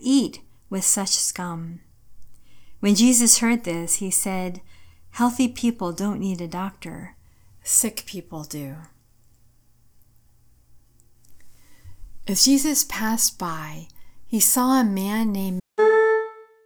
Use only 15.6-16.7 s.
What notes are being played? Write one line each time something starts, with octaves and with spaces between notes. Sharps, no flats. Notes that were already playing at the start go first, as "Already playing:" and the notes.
A4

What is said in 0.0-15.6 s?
eat with such scum? When Jesus heard this, he said, Healthy people don't need a doctor sick people do. As Jesus passed by, he saw a man named